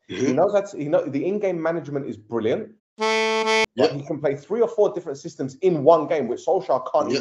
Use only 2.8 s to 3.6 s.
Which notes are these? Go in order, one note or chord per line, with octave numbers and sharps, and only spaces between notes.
A3
A3